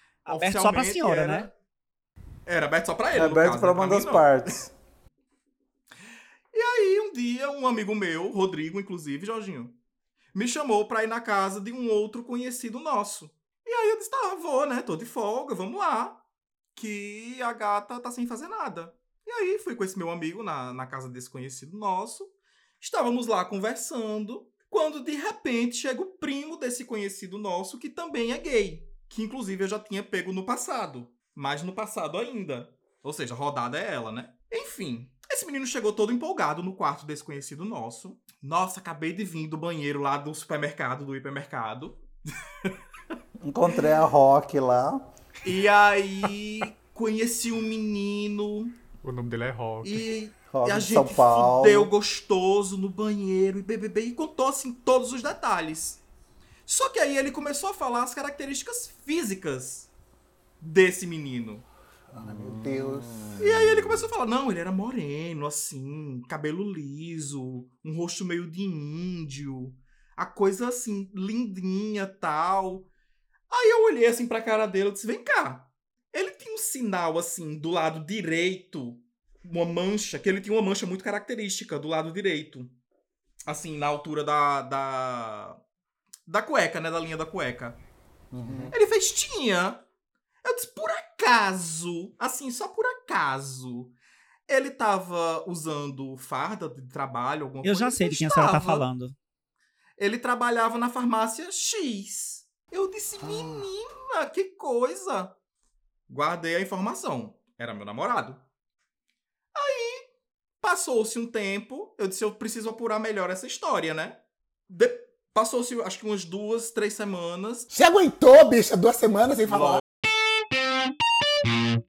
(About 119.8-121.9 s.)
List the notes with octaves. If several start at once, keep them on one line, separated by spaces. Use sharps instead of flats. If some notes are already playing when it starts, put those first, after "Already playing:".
A4
C4
A#5
D5
A#2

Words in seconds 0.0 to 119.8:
Aberto só pra senhora, era- né? Era aberto só pra ele. É no aberto caso, pra né? uma das partes. E um dia, um amigo meu, Rodrigo, inclusive, Jorginho, me chamou pra ir na casa de um outro conhecido nosso. E aí eu disse, tá, vou, né? Tô de folga, vamos lá. Que a gata tá sem fazer nada. E aí fui com esse meu amigo na, na casa desse conhecido nosso. Estávamos lá conversando. Quando de repente chega o primo desse conhecido nosso, que também é gay. Que inclusive eu já tinha pego no passado. Mas no passado ainda. Ou seja, rodada é ela, né? Enfim, menino chegou todo empolgado no quarto desse conhecido nosso. Nossa, acabei de vir do banheiro lá do supermercado, do hipermercado. Encontrei a Rock lá. E aí conheci um menino O nome dele é Rock. e, Rock e a de gente São Paulo. fudeu gostoso no banheiro e BBB e contou assim todos os detalhes. Só que aí ele começou a falar as características físicas desse menino. Meu Deus. E aí ele começou a falar, não, ele era moreno, assim, cabelo liso, um rosto meio de índio, a coisa assim, lindinha, tal. Aí eu olhei assim pra cara dele e disse, vem cá. Ele tinha um sinal, assim, do lado direito, uma mancha, que ele tinha uma mancha muito característica do lado direito. Assim, na altura da, da, da cueca, né, da linha da cueca. Ele fez, tinha. Eu disse, por acaso, assim, só por acaso, ele tava usando farda de trabalho, alguma Eu coisa? já sei de quem a Estava. senhora tá falando. Ele trabalhava na farmácia X. Eu disse, Ah. menina, que coisa. Guardei a informação. Era meu namorado. Aí, passou-se um tempo, eu disse, eu preciso apurar melhor essa história, né? De- Passou-se, acho que umas duas, três semanas. Você aguentou, bicha, duas semanas sem falar?